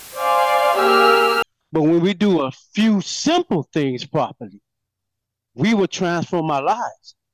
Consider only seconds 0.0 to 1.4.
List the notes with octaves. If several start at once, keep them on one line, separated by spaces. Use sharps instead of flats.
C5 D5 F5 G#5
A#3 G4 G#4 E6 F6